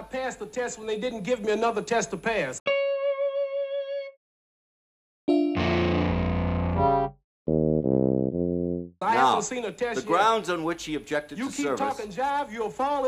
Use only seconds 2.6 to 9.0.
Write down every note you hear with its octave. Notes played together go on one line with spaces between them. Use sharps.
C#5
D4 F4 E5
F2 A#3
G1
C#3 G3
D#2
C2
F2